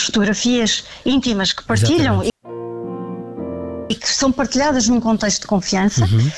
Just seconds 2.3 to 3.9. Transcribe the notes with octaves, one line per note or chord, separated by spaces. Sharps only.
A#2 F3 F4 A#4
F3 F#3 C4 C#4
F1 A2 A3 C4 E4 F4 A#4 D5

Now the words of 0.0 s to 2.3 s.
fotografias íntimas que partilham Exatamente.